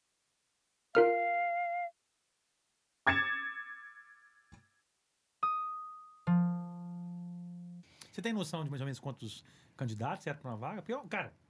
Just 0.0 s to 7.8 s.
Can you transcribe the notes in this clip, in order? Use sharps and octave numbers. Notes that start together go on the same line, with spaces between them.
F4 A#4 F5 F6
D6 G#6 A6 C#7 E7
D#6
F3